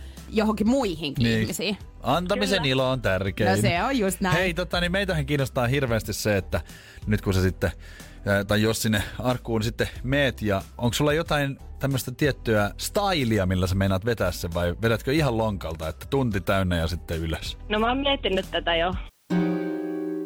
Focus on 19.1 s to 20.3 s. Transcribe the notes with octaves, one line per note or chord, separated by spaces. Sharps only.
F3 D#4 E4 F#4 G4 C#5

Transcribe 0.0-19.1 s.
johonkin muihinkin Niin. ihmisiin. Antamisen Kyllä. ilo on tärkein. No se on just näin. Hei, tota, niin meitähän kiinnostaa hirveästi se, että nyt kun sä sitten, tai jos sinne arkkuun sitten meet, ja onko sulla jotain tämmöistä tiettyä stylia, millä sä meinaat vetää sen, vai vedätkö ihan lonkalta, että tunti täynnä ja sitten ylös? No mä oon miettinyt tätä jo